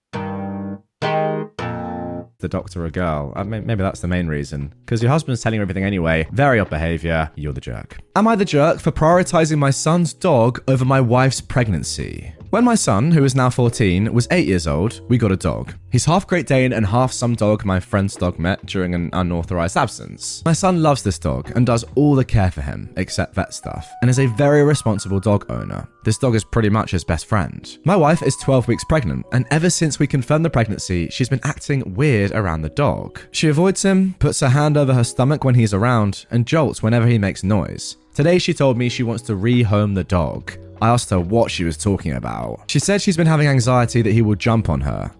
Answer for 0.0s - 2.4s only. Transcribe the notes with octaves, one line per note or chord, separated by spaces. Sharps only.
G2 D#3
D#3 G#3 G4
F2 A#2